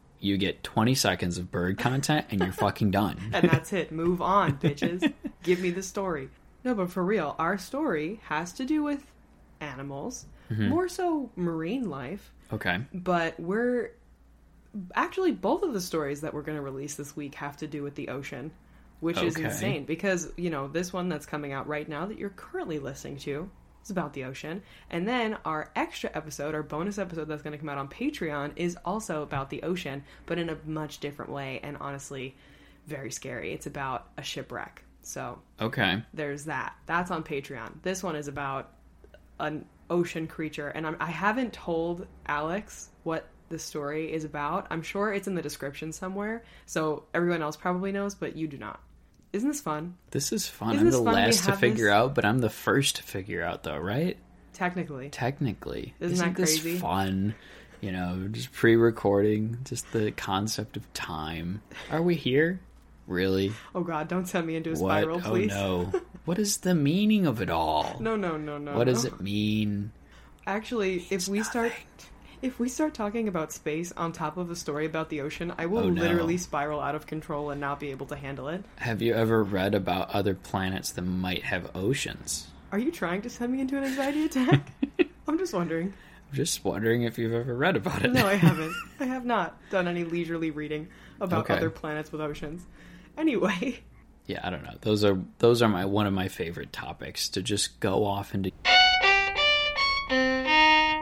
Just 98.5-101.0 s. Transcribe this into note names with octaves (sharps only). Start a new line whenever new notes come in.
F#5
G4
D5
C#6
C4
D#4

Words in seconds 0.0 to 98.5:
you get 20 seconds of bird content and you're fucking done. and that's it. Move on, bitches. Give me the story. No, but for real, our story has to do with animals, Mm-hmm. more so marine life, okay. but we're actually both of the stories that we're going to release this week have to do with the ocean, which is insane because, you know, this one that's coming out right now that you're currently listening to is about the ocean. And then our extra episode, our bonus episode that's going to come out on Patreon is also about the ocean, but in a much different way and honestly very scary. It's about a shipwreck. So Okay. there's that. That's on Patreon. This one is about an ocean creature, and I'm, I haven't told Alex what the story is about. I'm sure it's in the description somewhere, so everyone else probably knows, but you do not. Isn't this fun? This is fun. Isn't I'm the fun last to figure this? out, but I'm the first to figure out though, right? Technically, Technically. Isn't that this fun? You know, just pre-recording, just the concept of time. Are we here? Really? oh god, don't send me into a What? spiral, oh, please. Oh no. what is the meaning of it all? no, no, no, no. What does no. it mean? Actually, if we start, if we start talking about space on top of a story about the ocean, I will Oh, no. literally spiral out of control and not be able to handle it. Have you ever read about other planets that might have oceans? Are you trying to send me into an anxiety attack? I'm just wondering. I'm just wondering if you've ever read about it. No, I haven't. I have not done any leisurely reading about Okay. other planets with oceans. Anyway, yeah, I don't know. Those are those are my one of my favorite topics to just go off into